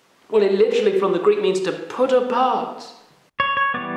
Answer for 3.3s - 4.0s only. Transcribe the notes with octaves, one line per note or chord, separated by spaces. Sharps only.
C#5
C#5
E3 G3 B3 D5